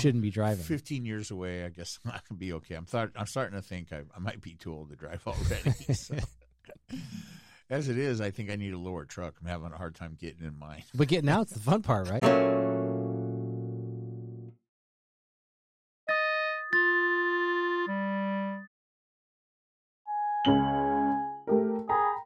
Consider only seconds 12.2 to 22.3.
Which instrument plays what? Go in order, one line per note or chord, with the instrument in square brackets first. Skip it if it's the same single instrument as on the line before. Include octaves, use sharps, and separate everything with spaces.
[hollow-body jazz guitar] A#2 F#3 A3 A#3 C#4
[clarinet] D#5 [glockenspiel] D#6 A6
[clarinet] F4 [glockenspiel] A6
[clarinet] G3
[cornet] G#5
[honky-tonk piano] C#2 C#4 F#7
A3 G4 A#4
[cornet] G#4 [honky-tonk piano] G5 A#5 B5